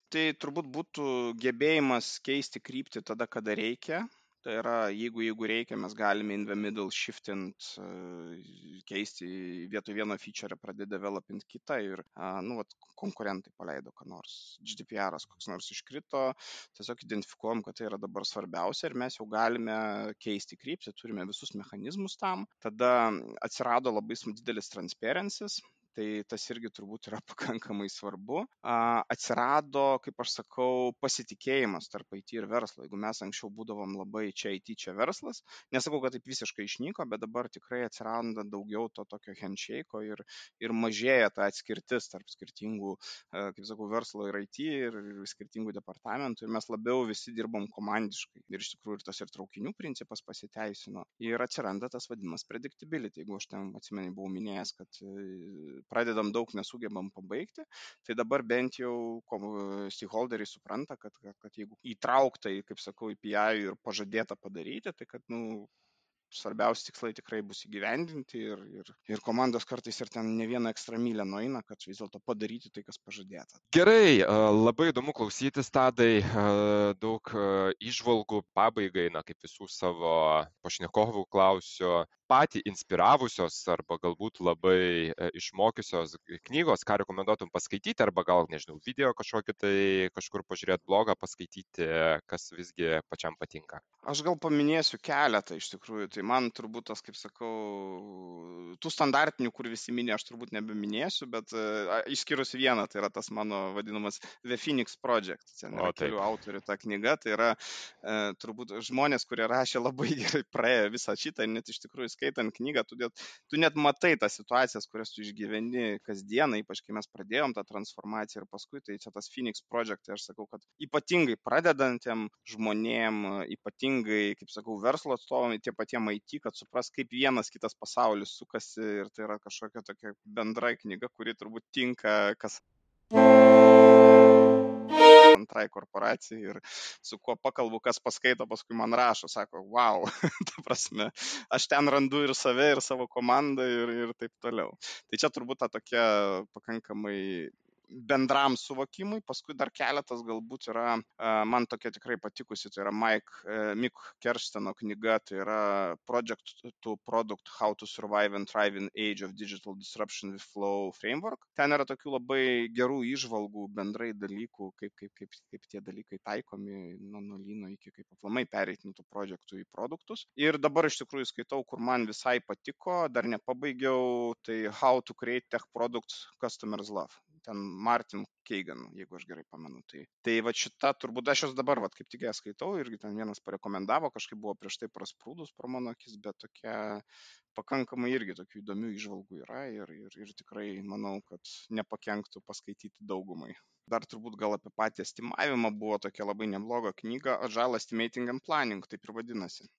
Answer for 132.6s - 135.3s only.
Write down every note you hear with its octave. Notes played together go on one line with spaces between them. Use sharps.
A2 A3 C4
D#4 A#4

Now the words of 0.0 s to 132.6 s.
Tai turbūt būtų gebėjimas keisti kryptį tada, kada reikia, Tai yra, jeigu, jeigu reikia, mes galime in the middle shiftint, keisti vietoj vieno feature, pradėti developint kitą ir, nu, vat, konkurentai paleido ką nors. GDPR koks nors iškrito, tiesiog identifikuojam, kad tai yra dabar svarbiausia ir mes jau galime keisti kryptį, turime visus mechanizmus tam. Tada atsirado labai didelis transparencies, tai tas irgi turbūt yra pakankamai svarbu. Atsirado, kaip aš sakau, pasitikėjimas tarp IT ir verslo. Jeigu mes anksčiau būdavom labai čia IT, čia verslas, nesakau, kad taip visiškai išnyko, bet dabar tikrai atsiranda daugiau to tokio handshake ir, ir mažėja ta atskirtis tarp skirtingų, kaip sakau, verslo ir IT ir, ir skirtingų departamentų ir mes labiau visi dirbam komandiškai. Ir iš tikrųjų ir tas ir traukinių principas pasiteisino. Ir atsiranda tas vadinamas predictability. Jeigu aš ten atsimenu, buvau minėjęs, kad pradedam daug, nesugebam pabaigti, tai dabar bent jau stakeholderiai supranta, kad, kad, kad jeigu įtraukta į, kaip sakau, į PI ir pažadėta padaryti, tai kad, nu, svarbiausi tikslai tikrai bus įgyvendinti ir, ir, ir komandos kartais ir ten ne vieną ekstra mylę nueina, kad vis dėlto padaryti tai, kas pažadėta. Gerai, labai įdomu klausytis, tadai, daug išvalgų pabaigai, na kaip visų savo pašnekovų klausiu, patį inspiravusios arba galbūt labai e, išmokiusios knygos, ką rekomenduotum paskaityti, arba gal, nežinau, video kažkokį tai kažkur pažiūrėti blogą, paskaityti, kas visgi pačiam patinka. Aš gal paminėsiu keletą iš tikrųjų. Tai man turbūt tas, kaip sakau, tų standartinių, kur visi minė, aš turbūt nebeminėsiu, bet uh, išskyrus vieną, tai yra tas mano vadinamas The Phoenix Project. Ten yra o, kelių autorių ta knyga. Tai yra uh, turbūt žmonės, kurie rašė labai gerai praėjo visą šitą, net iš tikrųjų skaitant knygą, tu net, tu net matai tas situacijas, kurias tu išgyveni kasdieną, ypač kai mes pradėjom tą transformaciją ir paskui tai čia tas Phoenix Project, tai aš sakau, kad ypatingai pradedantiem žmonėm, ypatingai ypatingai, kaip sakau, verslo atstovam, tie patiem IT, kad supras, kaip vienas kitas pasaulis sukasi ir tai yra kažkokia tokia bendra knyga, kuri turbūt tinka kas